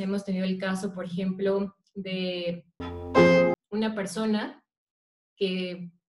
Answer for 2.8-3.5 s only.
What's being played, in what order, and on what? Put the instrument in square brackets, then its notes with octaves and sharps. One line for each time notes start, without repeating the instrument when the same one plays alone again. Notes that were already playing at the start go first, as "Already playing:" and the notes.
Already playing: [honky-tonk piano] F2
[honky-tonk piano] F3 C4 G#4 [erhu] C5